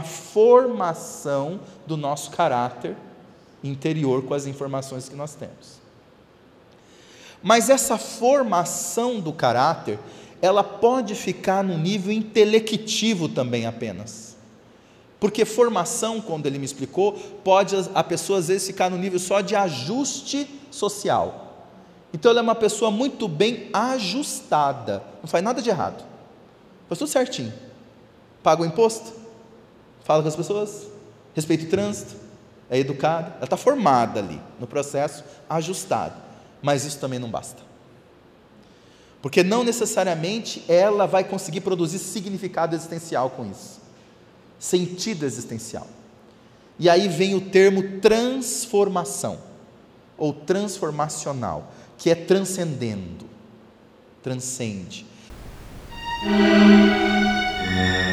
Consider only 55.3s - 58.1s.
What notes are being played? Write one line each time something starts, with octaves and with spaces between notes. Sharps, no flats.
A#5
G#3 E4 G4 F#6
F#5
F#2 A6 A#6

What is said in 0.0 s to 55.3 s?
formação do nosso caráter interior com as informações que nós temos. Mas essa formação do caráter, ela pode ficar no nível intelectivo também apenas. Porque formação, quando ele me explicou, pode a pessoa às vezes ficar no nível só de ajuste social. Então ela é uma pessoa muito bem ajustada, não faz nada de errado, faz tudo certinho. Paga o imposto, fala com as pessoas, respeita o trânsito, é educada, ela está formada ali no processo, ajustada. Mas isso também não basta. Porque não necessariamente ela vai conseguir produzir significado existencial com isso sentido existencial. E aí vem o termo transformação, ou transformacional, que é transcendendo, transcende.